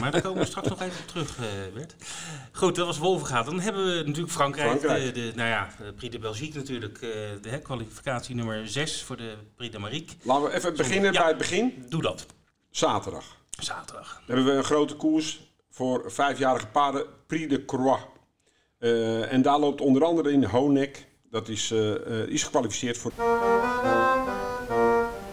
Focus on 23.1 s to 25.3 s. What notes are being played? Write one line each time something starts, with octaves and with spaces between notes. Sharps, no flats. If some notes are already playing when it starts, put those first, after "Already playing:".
A#3 A#4
G3 A#3 A#4
B3 B4
A#2 C4 C5
G3 B3 B4
A#2 A#3 A#4
G3